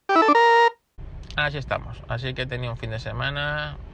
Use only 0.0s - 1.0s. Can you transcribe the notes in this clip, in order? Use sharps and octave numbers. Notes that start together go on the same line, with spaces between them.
G4
E4
A4
D4
A#4